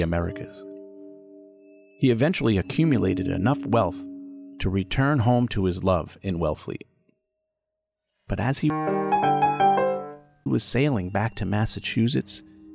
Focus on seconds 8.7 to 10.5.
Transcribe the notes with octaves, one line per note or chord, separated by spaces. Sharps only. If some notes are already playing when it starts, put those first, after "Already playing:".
Already playing: D#3
G3
G#5
D3 G5
G#5
G3 G5
C5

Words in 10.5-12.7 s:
was sailing back to Massachusetts,